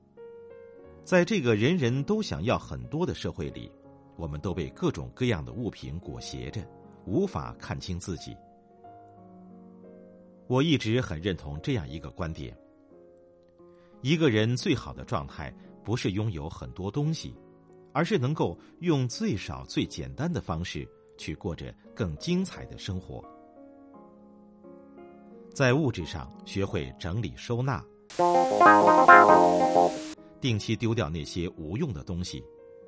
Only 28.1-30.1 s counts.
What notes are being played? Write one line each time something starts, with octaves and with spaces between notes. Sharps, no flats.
F3
C4
G#2
F4
G#2 D#4 G#4
F3
D#4
C4
G#2 C4 F4
F2 D#4
F3
C4
F2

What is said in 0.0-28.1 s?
在这个人人都想要很多的社会里，我们都被各种各样的物品裹挟着，无法看清自己。我一直很认同这样一个观点：一个人最好的状态，不是拥有很多东西，而是能够用最少、最简单的方式去过着更精彩的生活。在物质上学会整理收纳，